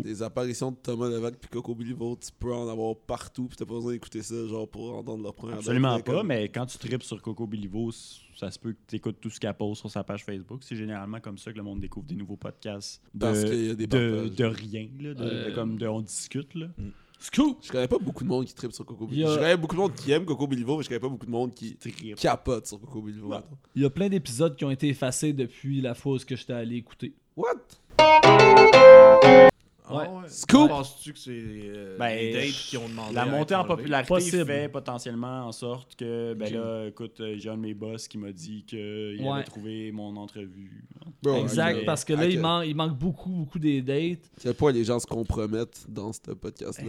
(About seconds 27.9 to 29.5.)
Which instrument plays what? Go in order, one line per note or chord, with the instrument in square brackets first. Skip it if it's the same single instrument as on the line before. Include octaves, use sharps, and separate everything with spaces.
[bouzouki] D#4
C3 E3 E4
G#3
A4
A4
A2 E3 C4 C5
C#3 F#3 C4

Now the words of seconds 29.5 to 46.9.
Ah Ouais. Scoop! Penses-tu que c'est euh, Ben, les dates qui ont demandé La montée en popularité Possible. fait potentiellement en sorte que, ben là, écoute, euh, j'ai un de mes boss qui m'a dit qu'il Ouais. avait trouvé mon entrevue. Exact, parce que là, il, man- il manque beaucoup, beaucoup des dates. À quel point les gens se compromettent dans ce podcast-là.